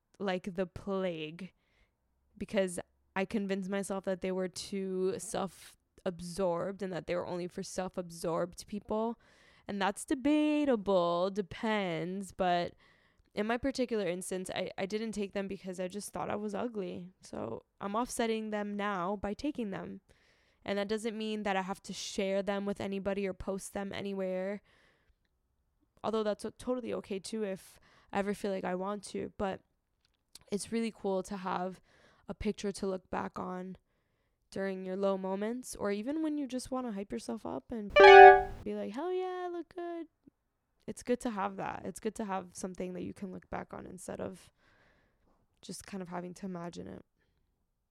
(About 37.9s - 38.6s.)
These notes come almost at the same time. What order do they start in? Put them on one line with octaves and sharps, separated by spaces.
D5 G4 G#5 F#5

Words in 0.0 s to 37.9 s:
like the plague because I convinced myself that they were too self absorbed and that they were only for self absorbed people. And that's debatable, depends. But in my particular instance, I, I didn't take them because I just thought I was ugly. So I'm offsetting them now by taking them. And that doesn't mean that I have to share them with anybody or post them anywhere. Although that's totally okay too if I ever feel like I want to. But it's really cool to have a picture to look back on during your low moments or even when you just want to hype yourself up and